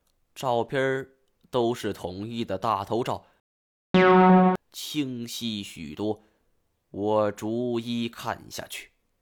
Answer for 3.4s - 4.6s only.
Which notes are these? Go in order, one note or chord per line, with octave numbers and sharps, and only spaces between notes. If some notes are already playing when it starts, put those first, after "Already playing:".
F#3